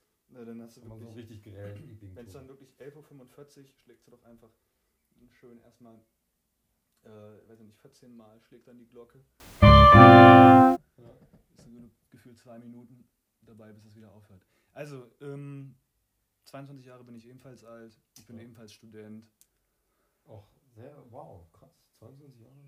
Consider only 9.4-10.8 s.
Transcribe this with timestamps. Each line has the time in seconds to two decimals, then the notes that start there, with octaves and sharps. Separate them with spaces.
9.63 C#2 G#2 D5 C6
9.94 G#2 B2 C4 F4